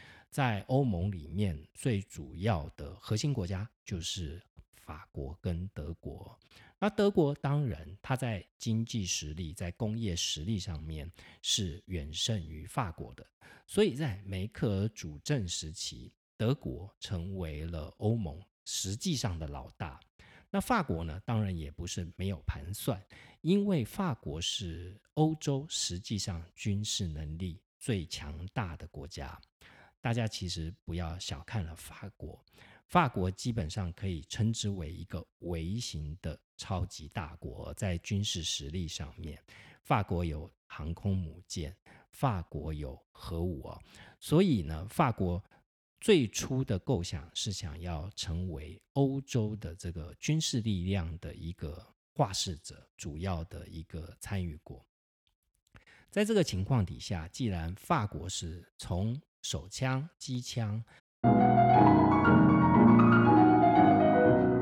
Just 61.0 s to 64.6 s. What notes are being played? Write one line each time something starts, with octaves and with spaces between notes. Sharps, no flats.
B1 B2 G#3 F5
F#5
F5
F#5
F#1 F#2 D#3 G#3 G#5
B5
B5
C#6
F1 D#2 D#3 G#3 F6
C#6
A#5
A#1 A#2 G#3 B5
C#6
D#6
F6
D#2 D#3 F#3 G#5
F#5
F#5
F5
G#5
G#1 G#2 F#3 F#5
F5
D#5
B4
C#2 B2 F#3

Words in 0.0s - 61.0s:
在欧盟里面，最主要的核心国家就是法国跟德国。那德国当然，它在经济实力、在工业实力上面是远胜于法国的。所以在梅克尔主政时期，德国成为了欧盟实际上的老大。那法国呢？当然也不是没有盘算，因为法国是欧洲实际上军事能力最强大的国家。大家其实不要小看了法国，法国基本上可以称之为一个微型的超级大国，在军事实力上面，法国有航空母舰，法国有核武啊，所以呢，法国。最初的构想是想要成为欧洲的这个军事力量的一个画事者，主要的一个参与国。在这个情况底下，既然法国是从手枪、机枪